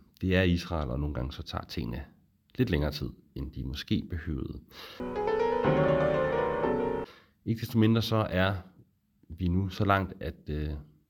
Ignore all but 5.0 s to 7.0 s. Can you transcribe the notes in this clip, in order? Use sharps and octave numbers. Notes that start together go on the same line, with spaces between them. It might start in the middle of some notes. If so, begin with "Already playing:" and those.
Already playing: E2 B2 F#3 B4
G#4
A4
A#4
B4
D2 C3 D#3 F#3 C5
C#5
D5
C#5
D5
C5
A#4
B4
E2 C#3 F#3 A4
A#4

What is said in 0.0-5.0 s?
det er Israel, og nogle gange så tager tingene lidt længere tid, end de måske behøvede.